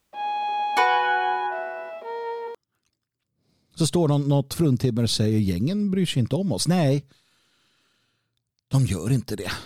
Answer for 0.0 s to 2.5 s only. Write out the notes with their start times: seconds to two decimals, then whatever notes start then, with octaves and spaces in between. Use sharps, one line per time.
0.16 G#5
0.77 F#4 B4
1.53 E5
2.04 A#4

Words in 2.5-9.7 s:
Så står någon, något fruntimmer och säger gängen bryr sig inte om oss. Nej, de gör inte det.